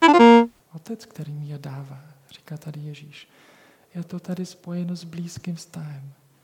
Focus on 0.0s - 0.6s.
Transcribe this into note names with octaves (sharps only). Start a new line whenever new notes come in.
E4
D4
F4
A#3